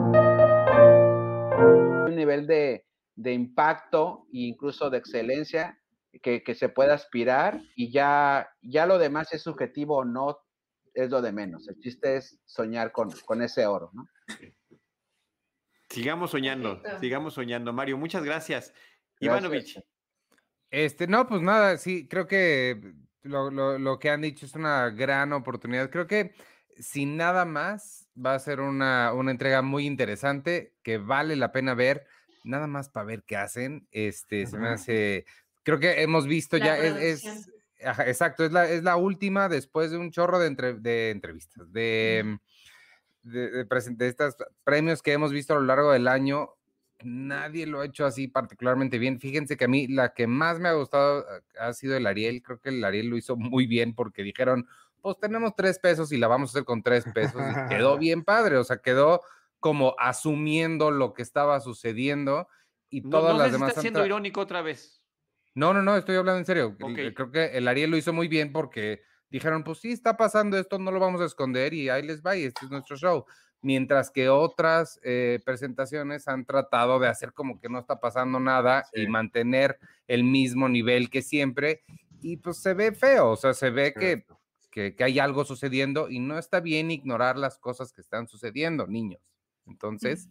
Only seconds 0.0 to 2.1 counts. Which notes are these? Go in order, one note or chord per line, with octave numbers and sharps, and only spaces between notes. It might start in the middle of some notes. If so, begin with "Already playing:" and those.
Already playing: A#2 F3
D#5
D#5
C5
A#2 F3 D5
C5
C3 F3 A#4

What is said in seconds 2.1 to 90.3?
un nivel de, impacto e incluso de excelencia que, se puede aspirar y ya, ya lo demás es subjetivo o no, es lo de menos. El chiste es soñar con, con ese oro, ¿no? Sigamos soñando, sigamos soñando. Mario, muchas gracias. Ivanovich. Este, no, pues nada, sí, creo que lo, que han dicho es una gran oportunidad. Creo que sin nada más va a ser una, entrega muy interesante que vale la pena ver, nada más para ver qué hacen. Este, se me hace, creo que hemos visto ya, es, exacto, es la, es la última después de un chorro de, de entrevistas, de, de, de estos premios que hemos visto a lo largo del año nadie lo ha hecho así particularmente bien. Fíjense que a mí la que más me ha gustado eh, ha sido el Ariel. Creo que el Ariel lo hizo muy bien porque dijeron, pues tenemos tres pesos y la vamos a hacer con tres pesos. Y quedó bien padre, o sea, quedó como asumiendo lo que estaba sucediendo y todas las demás. Está siendo irónico otra vez. No, no, no, estoy hablando en serio. Creo que el Ariel lo hizo muy bien porque dijeron, pues sí, está pasando esto, no lo vamos a esconder y ahí les va y este es nuestro show mientras que otras eh, presentaciones han tratado de hacer como que no está pasando nada y mantener el mismo nivel que siempre, y pues se ve feo, o sea, se ve que, que, hay algo sucediendo y no está bien ignorar las cosas que están sucediendo, niños. Entonces...